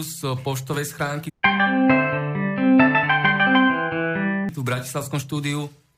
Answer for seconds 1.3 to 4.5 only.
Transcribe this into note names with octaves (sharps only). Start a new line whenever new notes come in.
G3 G5 C6
D5 G5
C4
D3 C5 E5
D3
G3
C4
D3 E5 A5
E5 A5
D3
G5 C6
G3 G5 C6
D5 G5
C4
G5 C6
E3
E3
G3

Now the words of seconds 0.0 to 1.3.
z poštovej schránky